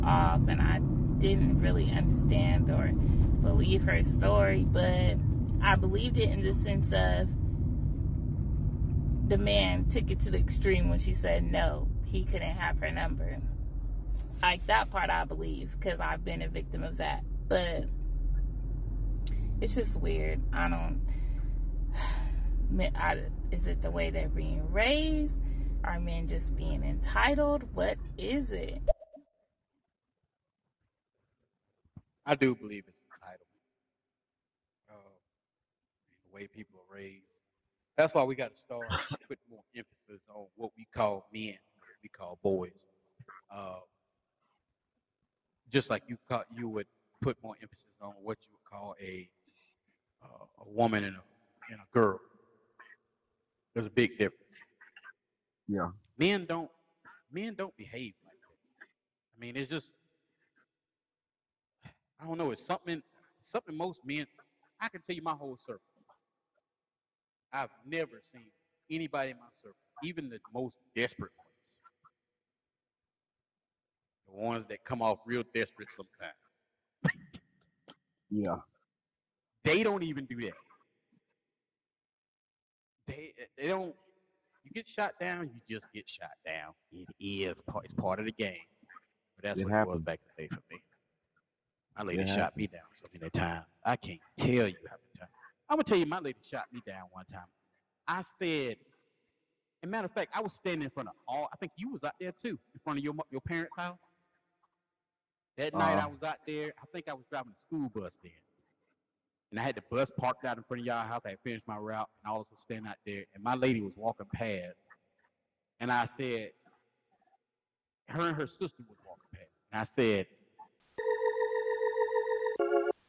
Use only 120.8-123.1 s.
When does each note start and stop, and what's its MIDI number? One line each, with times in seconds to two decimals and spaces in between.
120.98 122.56 69
120.98 122.56 71
120.98 122.56 82
122.59 122.91 65
122.59 122.91 68
122.59 122.91 73
122.59 122.91 77